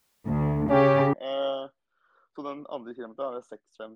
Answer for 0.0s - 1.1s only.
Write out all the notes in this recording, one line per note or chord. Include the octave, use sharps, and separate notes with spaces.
D2
C#3 C#4 G4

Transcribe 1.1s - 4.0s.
Uh, så den andre kilometeren hadde